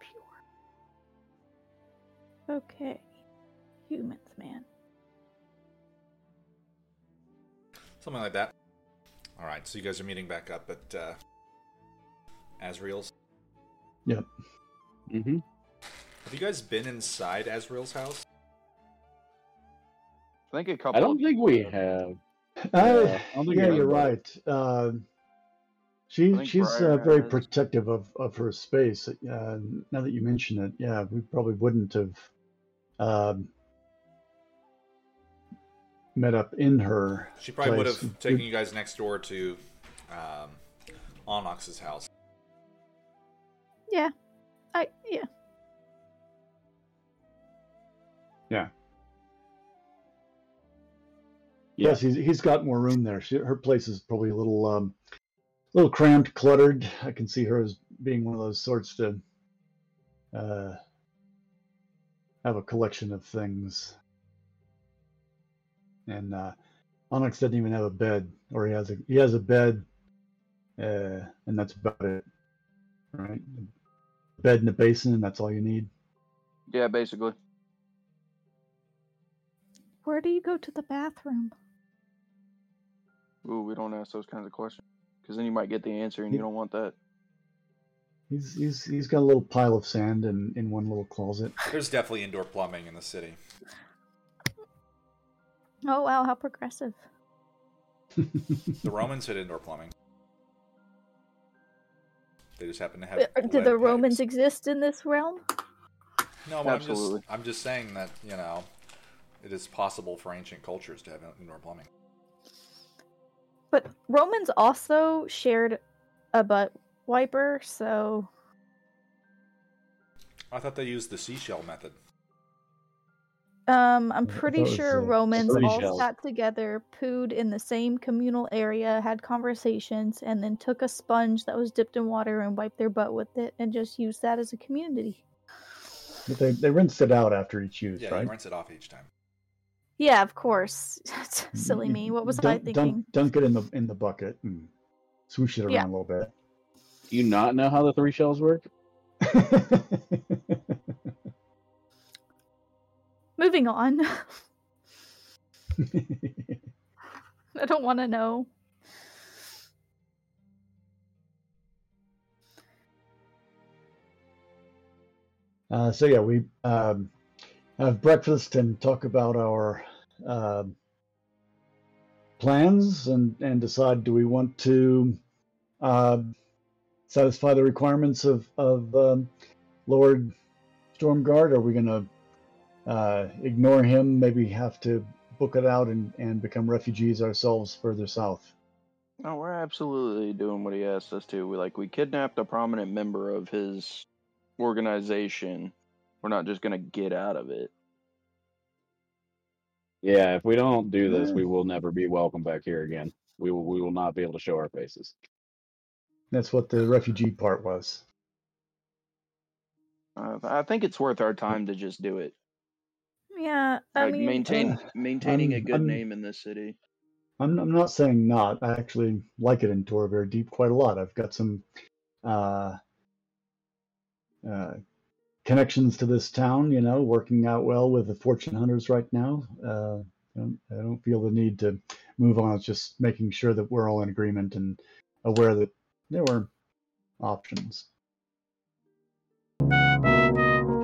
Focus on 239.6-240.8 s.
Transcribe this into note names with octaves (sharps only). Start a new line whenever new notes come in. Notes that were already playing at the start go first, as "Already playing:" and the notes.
Already playing: C#2 C#3 E3 B3
F#5
C#2 B2 A#3 E5
D#5
A#3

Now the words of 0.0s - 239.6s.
pure okay humans man Something like that. All right, so you guys are meeting back up at uh, Azrael's. Mm-hmm. Have you guys been inside Azrael's house? I think a couple. I don't think we have. Uh, I don't think yeah, we you're right. Uh, she she's Briar uh, very has- protective of, of her space. Uh, now that you mention it, yeah, we probably wouldn't have um, met up in her. She probably would have taken you guys next door to um, Onyx's house. Yeah. I yeah. Yeah. Yes, he's he's got more room there. She, her place is probably a little um, little cramped, cluttered. I can see her as being one of those sorts to uh, have a collection of things. And uh, Onyx doesn't even have a bed, or he has a he has a bed, uh, and that's about it. Right, a bed and a basin, and that's all you need. Yeah, basically. Where do you go to the bathroom? Ooh, we don't ask those kinds of questions because then you might get the answer and you don't want that. He's he's he's got a little pile of sand in in one little closet. There's definitely indoor plumbing in the city. Oh wow, how progressive. The Romans had indoor plumbing. They just happen to have. Uh, Do lead the Romans exist in this realm? No, I'm Absolutely. just I'm just saying that you know, it is possible for ancient cultures to have indoor plumbing. But Romans also shared a butt wiper, so I thought they used the seashell method. um, I'm pretty sure Romans all shells. sat together, pooed in the same communal area, had conversations, and then took a sponge that was dipped in water and wiped their butt with it, and just used that as a community. But they they rinsed it out after each use, Yeah, right? you rinse it off each time. Yeah, of course. Silly me. What was I dunk, thinking? Dunk, dunk it in the in the bucket and swoosh it around Yeah. a little bit. Do you not know how the three shells work? Moving on. I don't want to know. uh, so yeah, we um, have breakfast and talk about our um plans and and decide do we want to uh, satisfy the requirements of of um, Lord Stormguard? Are we going to uh, ignore him? Maybe have to book it out and and become refugees ourselves further south. No, we're absolutely doing what he asked us to. We like we kidnapped a prominent member of his organization. We're not just gonna get out of it. Yeah, if we don't do this, we will never be welcome back here again. We will we will not be able to show our faces. That's what the refugee part was. Uh, I think it's worth our time to just do it. Yeah, I Like mean, maintain uh, maintaining a I'm- good I'm- name in this city. I'm, I'm not saying not. I actually like it in Torbear Deep quite a lot. I've got some uh, uh, connections to this town, you know, working out well with the fortune hunters right now. Uh, I, don't, I don't feel the need to move on. It's just making sure that we're all in agreement and aware that there were options.